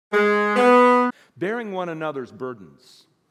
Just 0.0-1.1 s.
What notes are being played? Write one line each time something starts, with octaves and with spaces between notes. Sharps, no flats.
G#3
B3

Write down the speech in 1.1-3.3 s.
Bearing one another's burdens.